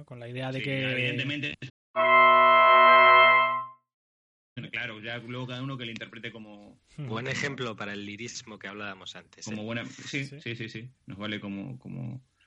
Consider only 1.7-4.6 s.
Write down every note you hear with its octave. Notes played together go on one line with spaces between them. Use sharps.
B2 E5 C6